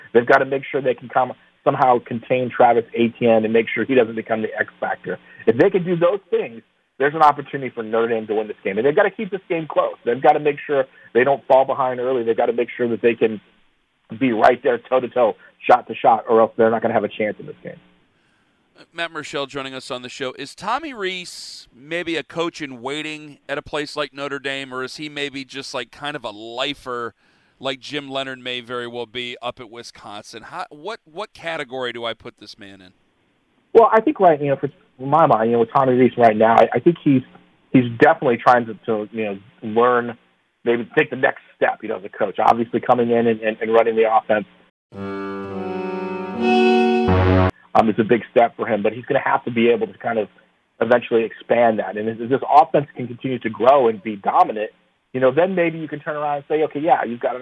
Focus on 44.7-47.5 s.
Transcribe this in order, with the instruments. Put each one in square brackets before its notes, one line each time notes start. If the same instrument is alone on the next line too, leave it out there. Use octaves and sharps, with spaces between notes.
[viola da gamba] G2
G2 F#3
A#3 F#4
[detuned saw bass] F#2 [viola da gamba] E3